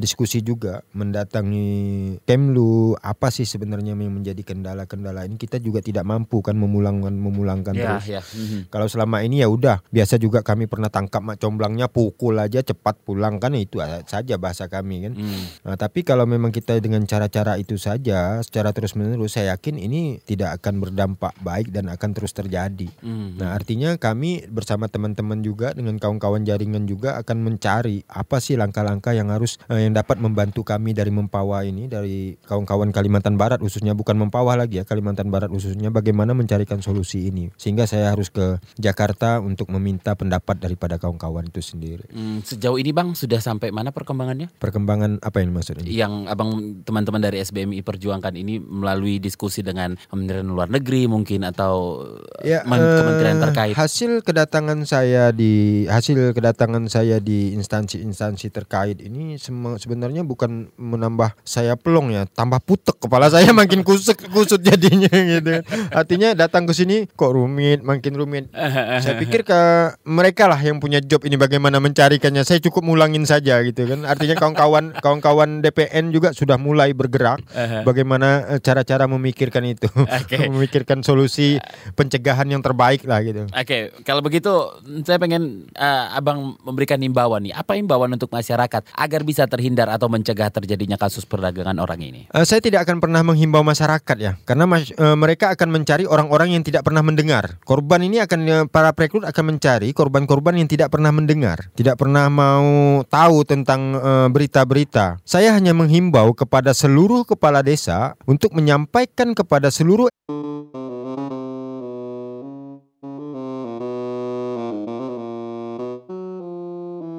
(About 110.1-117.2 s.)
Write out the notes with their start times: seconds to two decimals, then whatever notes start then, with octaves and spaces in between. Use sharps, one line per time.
110.29 D3
110.43 D3
110.74 C3
110.89 B2
111.04 C3
111.17 C#3
111.30 C3
111.81 B2
112.42 C#3
113.03 C#3
113.19 D3
113.34 C3
113.65 A#2
113.80 B2
114.57 A#2
114.71 G#2
114.87 A#2
115.00 C3
115.09 B2
115.17 A#2
115.79 B2
116.09 F#3
116.41 F3
117.01 E3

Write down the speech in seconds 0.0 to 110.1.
diskusi juga mendatangi Kemlu apa sih sebenarnya yang menjadi kendala-kendala ini kita juga tidak mampu kan memulangkan memulangkan Ya, terus. ya. Mhm. Kalau selama ini ya udah biasa juga kami pernah tangkap mak comblangnya pukul aja cepat pulang kan itu saja bahasa kami kan. Hmm. Nah, tapi kalau memang kita dengan cara-cara itu saja secara terus-menerus saya yakin ini tidak akan berdampak baik dan akan terus terjadi. Hmm. Nah, artinya kami bersama teman-teman juga dengan kawan-kawan jaringan juga akan mencari apa sih langkah-langkah yang harus eh, yang dapat membantu kami dari Mempawah ini dari kawan-kawan Kalimantan Barat khususnya bukan Mempawah lagi ya Kalimantan Barat khususnya bagaimana mencarikan solusi ini. Sehingga saya harus ke Jakarta untuk meminta pendapat daripada kawan-kawan itu sendiri. Hmm, sejauh ini Bang sudah sampai mana perkembangannya? Perkembangan apa yang maksudnya? Yang Abang teman-teman dari SBMI perjuangkan ini melalui diskusi dengan Kementerian Luar Negeri mungkin atau Ya, men- eh, kementerian terkait. Hasil kedatangan saya saya di hasil kedatangan saya di instansi-instansi terkait ini sebenarnya bukan menambah saya pelong ya, tambah putek kepala saya makin kusut kusut jadinya gitu. Artinya datang ke sini kok rumit, makin rumit. saya pikir ke mereka lah yang punya job ini bagaimana mencarikannya. Saya cukup mulangin saja gitu kan. Artinya kawan-kawan kawan-kawan DPN juga sudah mulai bergerak bagaimana eh, cara-cara memikirkan itu. Oke. memikirkan solusi pencegahan yang terbaik lah gitu. Oke, kalau begitu saya pengen eh, abang memberikan himbauan nih. Apa himbauan untuk masyarakat agar bisa terhindar atau mencegah terjadinya kasus perdagangan orang ini? Eh, saya tidak akan pernah menghimbau masyarakat ya, karena mas- eh, mereka akan mencari orang-orang yang tidak pernah mendengar. Korban ini akan eh, para perekrut akan mencari korban-korban yang tidak pernah mendengar, tidak pernah mau tahu tentang eh, berita-berita. Saya hanya menghimbau kepada seluruh kepala desa untuk menyampaikan kepada seluruh